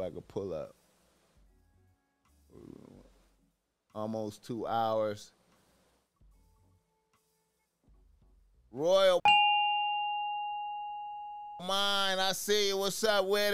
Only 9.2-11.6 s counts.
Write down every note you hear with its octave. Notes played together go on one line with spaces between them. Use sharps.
G#5 F7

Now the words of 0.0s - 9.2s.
I can pull up. Almost two hours. Royal